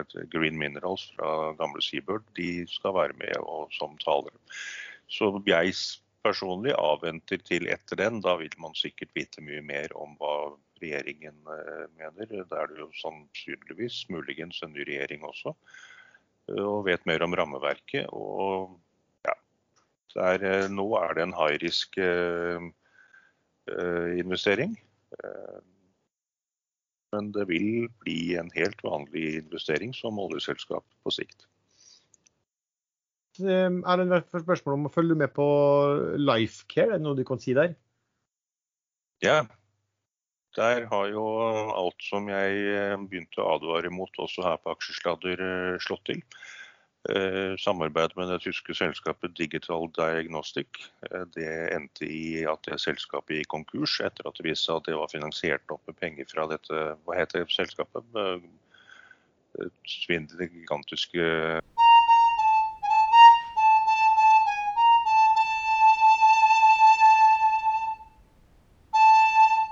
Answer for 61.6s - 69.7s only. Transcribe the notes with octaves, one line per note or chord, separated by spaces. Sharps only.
A#5
A#5
A5
G#5
A5
A#5
A5
A5
A5
G#5
A#5
A5
A5
A5